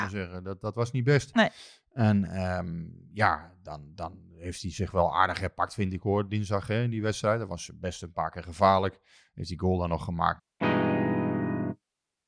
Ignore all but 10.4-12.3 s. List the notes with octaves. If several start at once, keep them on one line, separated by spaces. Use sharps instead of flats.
G2 B2 E3 G#3 C4 D#4